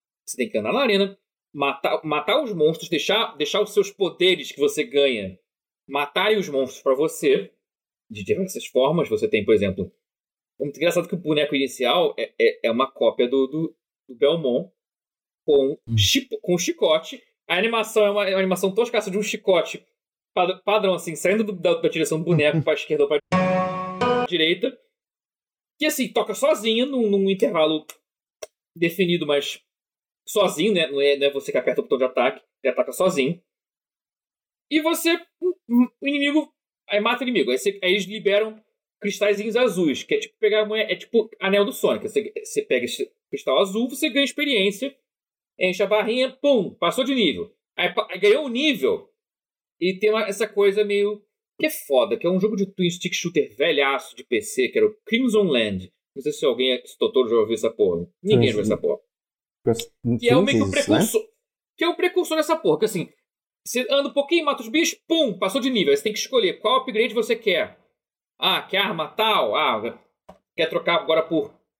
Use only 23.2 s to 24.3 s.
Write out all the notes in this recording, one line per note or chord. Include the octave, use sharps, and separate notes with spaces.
F#3
B3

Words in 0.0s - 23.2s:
você tem que andar na arena, matar, matar os monstros, deixar, deixar os seus poderes que você ganha matarem os monstros para você de diversas formas. Você tem, por exemplo, é muito engraçado que o boneco inicial é, é, é uma cópia do, do, do Belmont com, hum. com chicote. A animação é uma, é uma animação toscaça de um chicote padrão, assim, saindo do, da, da, direção do boneco para a esquerda ou para a